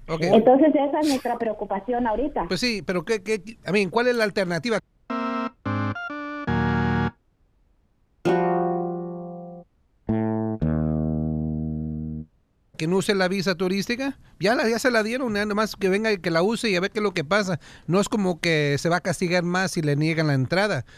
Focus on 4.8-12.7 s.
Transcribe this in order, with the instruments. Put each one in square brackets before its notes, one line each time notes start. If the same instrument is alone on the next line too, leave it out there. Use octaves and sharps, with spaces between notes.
[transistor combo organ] A#3 C4 E5
G#2 C4 D4
F5
D4
D#2 A#2 F#3 A#3 G#5
[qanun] F3 G3 F#4
[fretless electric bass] A2
D#2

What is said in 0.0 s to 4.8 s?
Entonces esa es nuestra preocupación ahorita. Pues sí, pero ¿qué, qué, a mí, ¿cuál es la alternativa?